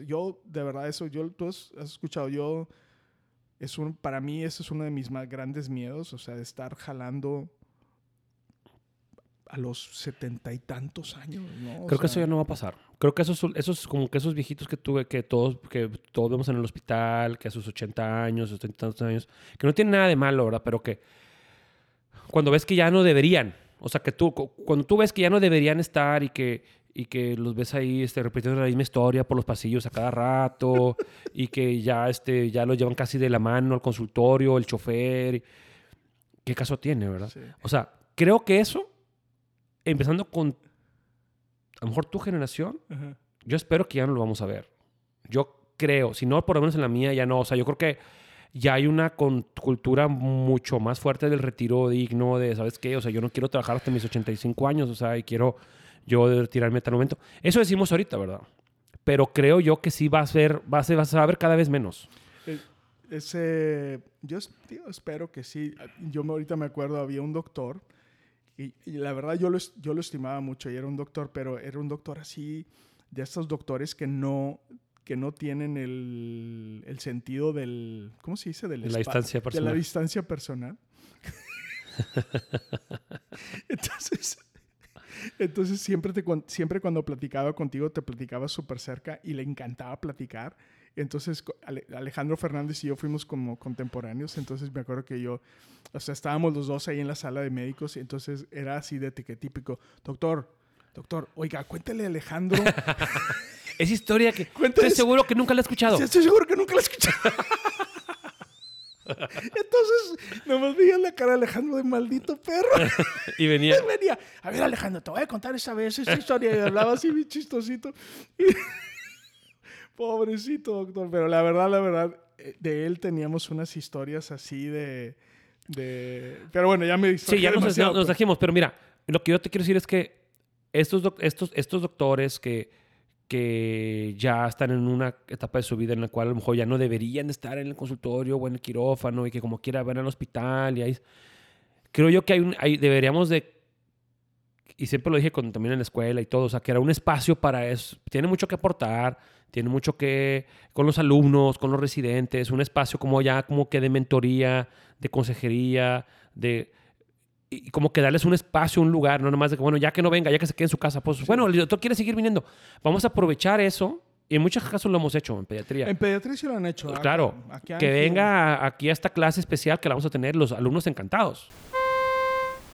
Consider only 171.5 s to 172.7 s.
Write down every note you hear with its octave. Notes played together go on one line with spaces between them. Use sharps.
C5